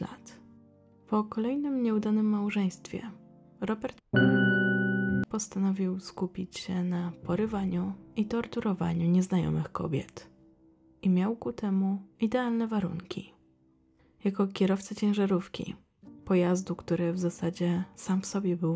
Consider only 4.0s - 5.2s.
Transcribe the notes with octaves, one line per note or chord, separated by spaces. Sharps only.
B2 G3 C4 F#6